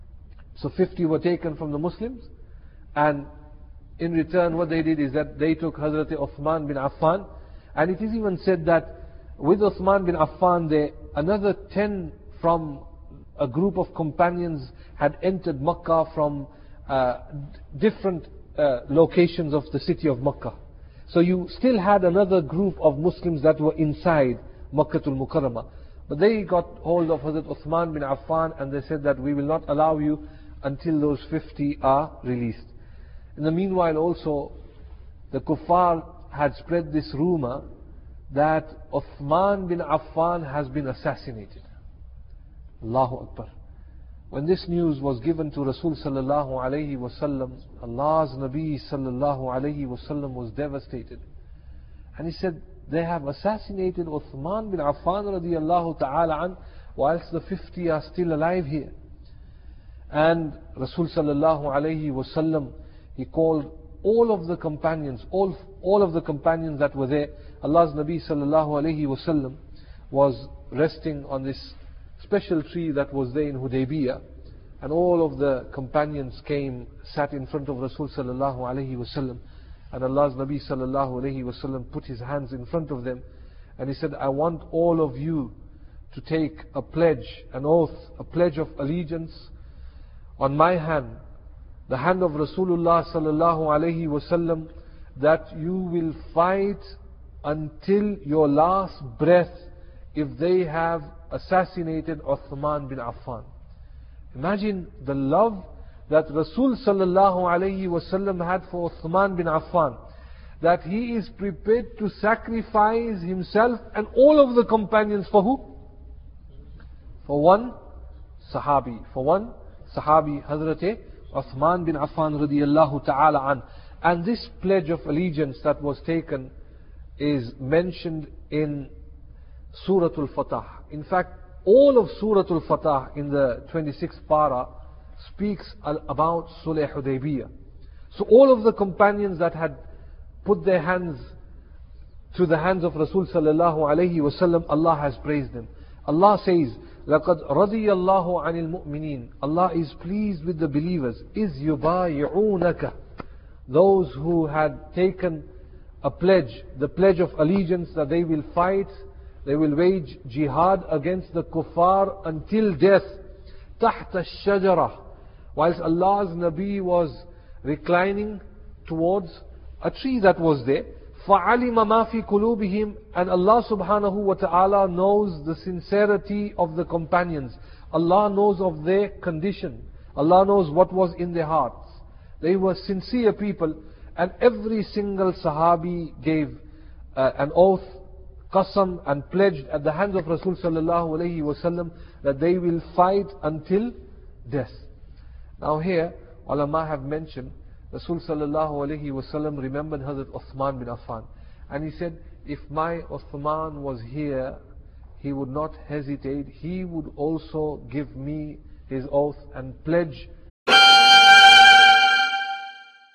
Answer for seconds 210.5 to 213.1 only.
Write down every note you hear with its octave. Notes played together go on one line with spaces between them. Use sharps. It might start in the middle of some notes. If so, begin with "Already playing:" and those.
G5 F6 G6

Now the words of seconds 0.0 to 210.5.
So 50 were taken from the Muslims and in return what they did is that they took Hazrat Uthman bin Affan and it is even said that with Uthman bin Affan they, another 10 from a group of companions had entered Makkah from uh, different uh, locations of the city of Makkah. So you still had another group of Muslims that were inside Makkatul Mukarramah. But they got hold of Hazrat Uthman bin Affan and they said that we will not allow you until those 50 are released. In the meanwhile also, the kuffar had spread this rumor that Uthman bin Affan has been assassinated. Allahu Akbar. When this news was given to Rasul sallallahu alayhi wasallam, Allah's Nabi sallallahu alayhi wasallam was devastated. And he said, they have assassinated Uthman bin Affan radiallahu ta'ala an, whilst the 50 are still alive here. And Rasul sallallahu alayhi wasallam, he called all of the companions, all, all of the companions that were there. Allah's Nabi sallallahu alayhi wasallam was resting on this special tree that was there in Hudaybiyah. And all of the companions came, sat in front of Rasul sallallahu wasallam. And Allah's Nabi sallallahu alayhi wasallam put his hands in front of them. And he said, I want all of you to take a pledge, an oath, a pledge of allegiance on my hand, the hand of Rasulullah sallallahu alayhi wasallam, that you will fight until your last breath if they have assassinated Uthman bin Affan. Imagine the love that Rasul sallallahu alayhi wasallam had for Uthman bin Affan. That he is prepared to sacrifice himself and all of the companions for who? For one Sahabi. For one Sahabi, Hazrat Uthman bin Affan radiallahu ta'ala an. And this pledge of allegiance that was taken is mentioned in Surah Al-Fatah. In fact, all of Surah Al-Fatah in the 26th para speaks about Sulh Hudaybiyah. So all of the companions that had put their hands to the hands of Rasul sallallahu alayhi wasallam, Allah has praised them. Allah says, لَقَدْ رَضِيَ اللَّهُ عَنِ الْمُؤْمِنِينَ Allah is pleased with the believers. إِذْ يُبَايِعُونَكَ Those who had taken a pledge, the pledge of allegiance that they will fight they will wage jihad against the kuffar until death. تحت الشجرة. Whilst Allah's Nabi was reclining towards a tree that was there. فَعَلِمَ مَا فِي قُلُوبِهِمْ And Allah subhanahu wa ta'ala knows the sincerity of the companions. Allah knows of their condition. Allah knows what was in their hearts. They were sincere people and every single Sahabi gave uh, an oath qasam and pledged at the hands of Rasul sallallahu alayhi wasallam that they will fight until death. Now here, ulama have mentioned, Rasul sallallahu alayhi wasallam remembered Hazrat Uthman bin Affan. And he said, if my Uthman was here, he would not hesitate. He would also give me his oath and pledge